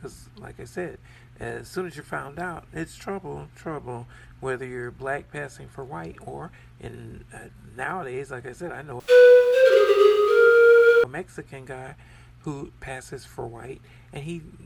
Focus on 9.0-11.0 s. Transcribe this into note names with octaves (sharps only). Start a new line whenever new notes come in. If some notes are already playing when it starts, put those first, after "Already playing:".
B4
C5
A#4
G4
G#4
G4
G#4
A#4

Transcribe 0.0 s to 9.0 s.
Because, like I said, as soon as you're found out, it's trouble, trouble. Whether you're black passing for white, or in uh, nowadays, like I said, I know